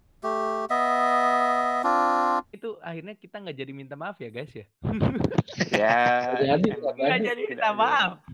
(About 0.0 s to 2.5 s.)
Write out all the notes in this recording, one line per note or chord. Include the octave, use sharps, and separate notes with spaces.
A3 G4
B3 D#5 E5
C4 D4 F4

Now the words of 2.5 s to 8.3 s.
itu akhirnya kita nggak jadi minta maaf ya guys ya. ya Nggak jadi, nggak Jadi, jadi tidak minta jadi- maaf.